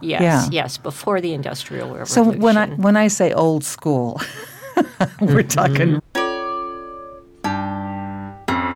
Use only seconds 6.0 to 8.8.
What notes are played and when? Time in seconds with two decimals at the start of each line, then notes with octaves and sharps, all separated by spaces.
6.15 C#4 F4 A4 C#5 D5
7.44 G2 D#4 G4
8.48 F2 C#4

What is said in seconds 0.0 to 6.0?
yes, yeah. yes, before the Industrial Revolution. So when I when I say old school, we're talking Mm-hmm.